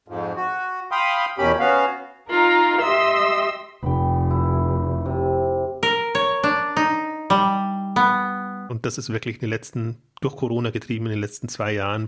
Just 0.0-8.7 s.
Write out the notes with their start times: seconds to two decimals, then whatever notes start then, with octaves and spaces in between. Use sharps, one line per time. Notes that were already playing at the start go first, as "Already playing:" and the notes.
0.08 F2 G#2 F3
0.36 F#4
0.91 F5 G5 B5 C6 D#6
1.38 E2 B2 A#3 C#4 G4 B5
1.59 B3 C#4 F#4 F5
2.29 D#4 F4 A#4 A#5
2.80 G4 D#5 E5 C6 E6
3.83 F1 G5 B5
4.31 E4
5.06 C3
5.83 A#4
6.15 C#5
6.43 D4
6.77 D#4
7.30 G3
7.96 B3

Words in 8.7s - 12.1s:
Und das ist wirklich in den letzten, durch Corona getrieben, in den letzten zwei Jahren